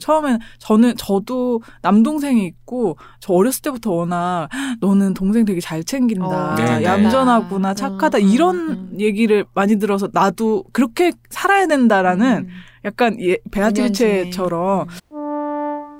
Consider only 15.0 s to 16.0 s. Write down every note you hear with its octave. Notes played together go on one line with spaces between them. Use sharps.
D4